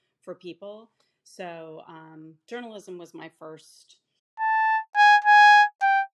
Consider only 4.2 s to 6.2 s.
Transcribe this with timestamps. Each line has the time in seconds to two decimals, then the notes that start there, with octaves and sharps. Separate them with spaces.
4.40 A5
4.97 G#5
5.24 G#5
5.82 G5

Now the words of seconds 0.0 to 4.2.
for people. So, um, journalism was my first